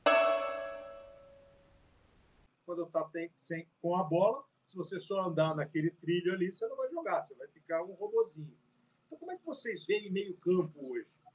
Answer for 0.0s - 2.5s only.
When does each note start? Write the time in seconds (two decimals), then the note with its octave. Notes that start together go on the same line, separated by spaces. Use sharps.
0.06 C#5 D5 E5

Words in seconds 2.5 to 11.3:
Quando está sem, com a bola, se você só andar naquele trilho ali, você não vai jogar, você vai ficar um robozinho. Então, como é que vocês veem meio campo hoje?